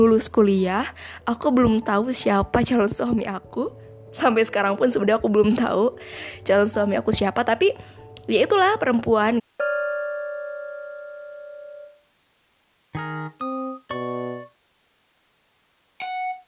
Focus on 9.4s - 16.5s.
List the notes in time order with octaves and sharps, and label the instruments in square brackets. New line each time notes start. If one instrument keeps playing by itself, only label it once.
[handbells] C#5 D5 F6
[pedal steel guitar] D#3 G#4 A#4
[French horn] C4 [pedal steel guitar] D#6
[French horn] B2 [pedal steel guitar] D5 C#6
[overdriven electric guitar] F#5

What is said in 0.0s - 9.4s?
lulus kuliah aku belum tahu siapa calon suami aku. Sampai sekarang pun sebenarnya aku belum tahu calon suami aku siapa tapi ya itulah perempuan